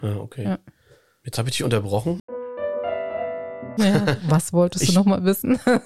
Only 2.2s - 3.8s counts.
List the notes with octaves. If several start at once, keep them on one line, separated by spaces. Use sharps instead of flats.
B3
D5
B3
F5
E5
E5
B3 F5
B2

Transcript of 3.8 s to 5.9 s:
Ja, was wolltest ich, du nochmal wissen?